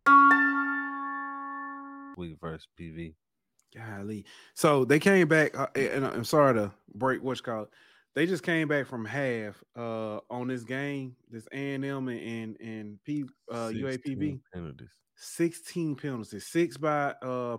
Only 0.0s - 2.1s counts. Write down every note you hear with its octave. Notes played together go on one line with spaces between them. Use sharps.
C#4
A5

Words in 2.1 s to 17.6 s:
week versus PV. Golly. So they came back, uh, and I'm sorry to break what's called. They just came back from half uh, on this game, this A and M and and P uh, 16 UAPB. penalties. 16 penalties, six by uh,